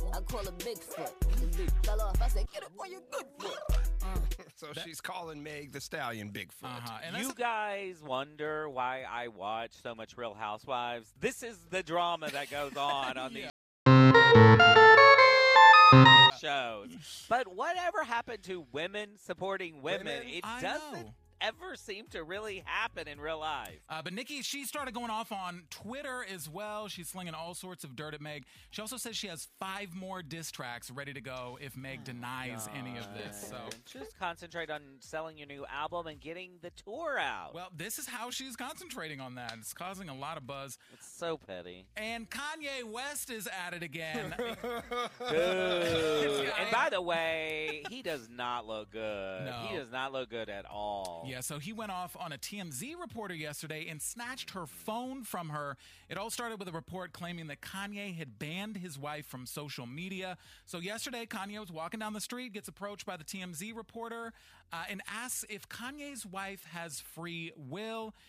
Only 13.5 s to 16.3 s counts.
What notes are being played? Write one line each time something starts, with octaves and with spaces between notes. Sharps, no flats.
C3
A#4
A2
F5
A4
C#5
C5
A5
D#6
C3
A#5